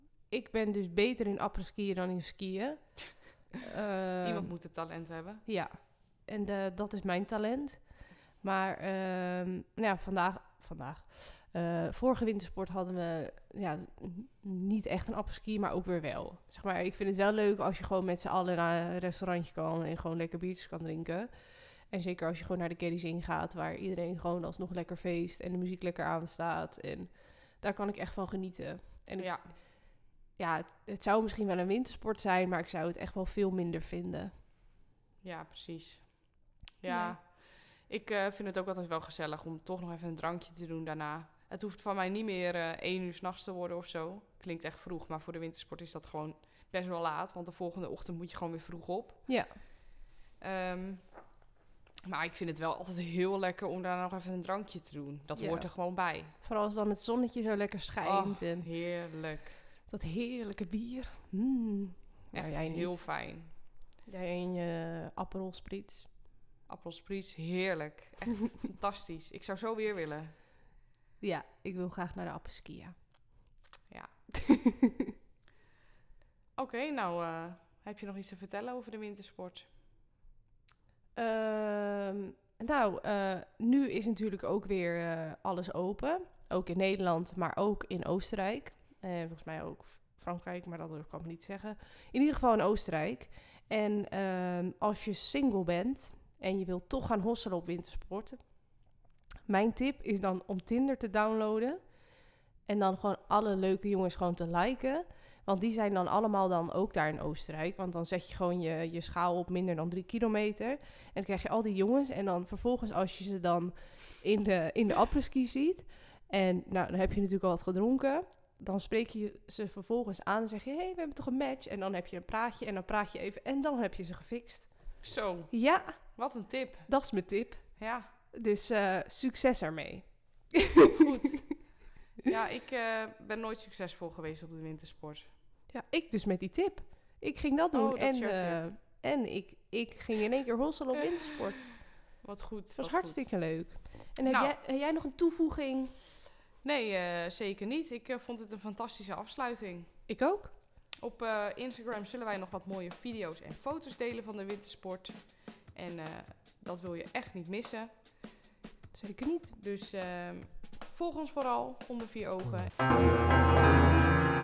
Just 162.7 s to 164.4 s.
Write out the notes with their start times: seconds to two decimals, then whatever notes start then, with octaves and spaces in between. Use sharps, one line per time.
162.79 C3
162.90 E2 A#2
162.98 F2
163.06 E2
163.30 C3
163.49 A#2
163.56 C3
163.63 C#3
163.71 E3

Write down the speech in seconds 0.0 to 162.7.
Ik ben dus beter in apres-skiën dan in skiën. Eh, Iemand moet het talent hebben. Ja, en de, dat is mijn talent. Maar ehm, nou ja, vandaag, vandaag eh, vorige wintersport hadden we ja, niet echt een apres-ski, maar ook weer wel. Zeg maar, ik vind het wel leuk als je gewoon met z'n allen naar een restaurantje kan en gewoon lekker biertjes kan drinken. En zeker als je gewoon naar de Kerry's ingaat, waar iedereen gewoon alsnog lekker feest en de muziek lekker aanstaat. En daar kan ik echt van genieten. En ik- Ja, ja, het, het zou misschien wel een wintersport zijn, maar ik zou het echt wel veel minder vinden. ja, precies. Ja, ik eh, vind het ook altijd wel gezellig om toch nog even een drankje te doen daarna. Het hoeft van mij niet meer eh één uur s'nachts te worden of zo. Klinkt echt vroeg, maar voor de wintersport is dat gewoon best wel laat. Want de volgende ochtend moet je gewoon weer vroeg op. Ja. Ehm, maar ik vind het wel altijd heel lekker om daar nog even een drankje te doen. Dat Ja. hoort er gewoon bij. Vooral als dan het zonnetje zo lekker schijnt Oh, en heerlijk. dat heerlijke bier. Mm. Echt jij niet. heel fijn. Jij en je Aperol Spritz. Appelspries, heerlijk. Echt fantastisch. Ik zou zo weer willen. Ja, ik wil graag naar de appeski, ja. Oké, nou eh, heb je nog iets te vertellen over de wintersport? Ehm, nou, eh, nu is natuurlijk ook weer eh, alles open. Ook in Nederland, maar ook in Oostenrijk. En volgens mij ook Frankrijk, maar dat durf ik niet zeggen. In ieder geval in Oostenrijk. En ehm, als je single bent en je wilt toch gaan hosselen op wintersporten. Mijn tip is dan om Tinder te downloaden. En dan gewoon alle leuke jongens gewoon te liken. Want die zijn dan allemaal dan ook daar in Oostenrijk. Want dan zet je gewoon je, je schaal op minder dan drie kilometer. En dan krijg je al die jongens. En dan vervolgens als je ze dan in de, in de apres-ski ziet. En nou, dan heb je natuurlijk al wat gedronken. Dan spreek je ze vervolgens aan en zeg je... hé, hey, we hebben toch een match? En dan heb je een praatje en dan praat je even... en dan heb je ze gefixt. Zo, Ja, wat een tip. dat is mijn tip. Ja, Dus eh, succes ermee. goed. ja, ik eh, ben nooit succesvol geweest op de wintersport. Ja, ik dus met die tip. Ik ging dat doen. Oh, dat en eh, en ik, ik ging in één keer hosselen op wintersport. Wat goed. Het was hartstikke leuk. En heb, Nou. jij, heb jij nog een toevoeging? Nee, zeker niet. Ik vond het een fantastische afsluiting. Ik ook. Op Instagram zullen wij nog wat mooie video's en foto's delen van de wintersport. En eh, dat wil je echt niet missen. Zeker niet. Dus ehm, volg ons vooral onder vier ogen.